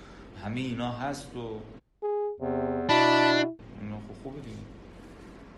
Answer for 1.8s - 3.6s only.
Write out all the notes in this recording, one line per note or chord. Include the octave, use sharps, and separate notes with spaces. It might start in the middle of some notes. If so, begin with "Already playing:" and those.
G#4
E2 C3
B2 D4 E4 A5 B5